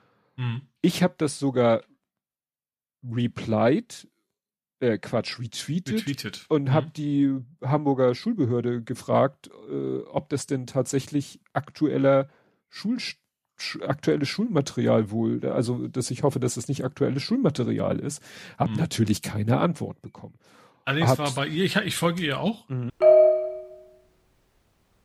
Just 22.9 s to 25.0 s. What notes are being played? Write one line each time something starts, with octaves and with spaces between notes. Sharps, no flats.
F#4 D#5 E5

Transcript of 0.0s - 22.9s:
Mhm. Ich habe das sogar replied äh, Quatsch, retweetet, retweetet. und mhm. habe die Hamburger Schulbehörde gefragt, äh, ob das denn tatsächlich aktueller Schul aktuelles Schulmaterial wohl, also dass ich hoffe, dass es nicht aktuelles Schulmaterial ist, habe mhm. natürlich keine Antwort bekommen. Allerdings war bei ihr, ich, ich folge ihr auch, mhm.